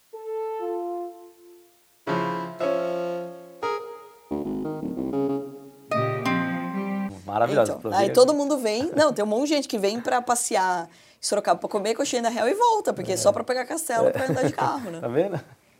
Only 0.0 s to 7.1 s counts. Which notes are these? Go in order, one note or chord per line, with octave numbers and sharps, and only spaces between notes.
A4
F4
C#3 F3 E4
F3 C#4 E5
G#4 A#4
D2
G#1
D#3
D1
C2
C#3
C#3
A#2 C#3 G4 D#5
F3 C4
G3 G4